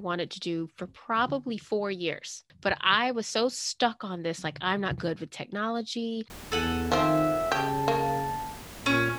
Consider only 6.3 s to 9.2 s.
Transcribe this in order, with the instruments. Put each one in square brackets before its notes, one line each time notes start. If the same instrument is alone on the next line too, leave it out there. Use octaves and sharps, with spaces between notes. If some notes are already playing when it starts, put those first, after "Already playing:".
[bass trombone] E2 [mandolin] A4 F#5 G#5
[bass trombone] D#3 [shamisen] F3 C4 [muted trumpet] E5
[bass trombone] C#3 [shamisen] G4 [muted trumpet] A5
[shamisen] A#3
[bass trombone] A#2 [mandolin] C#4